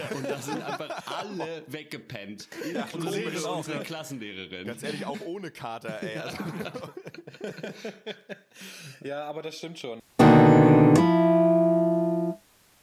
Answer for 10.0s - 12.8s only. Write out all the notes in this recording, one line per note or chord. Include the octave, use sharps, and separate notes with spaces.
B2 D3 D#3 A#3 F#4
F3 E4